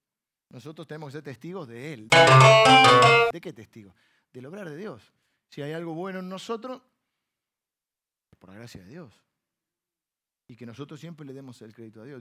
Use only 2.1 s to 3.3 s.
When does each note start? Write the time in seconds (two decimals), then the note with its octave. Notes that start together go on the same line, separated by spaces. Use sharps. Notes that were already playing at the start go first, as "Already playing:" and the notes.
2.12 E3
2.27 C3
2.41 A3
2.65 C4
2.84 B2
3.02 A#3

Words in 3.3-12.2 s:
¿De qué testigos? del obrar de Dios. Si hay algo bueno en nosotros, es por la gracia de Dios. Y que nosotros siempre le demos el crédito a Dios.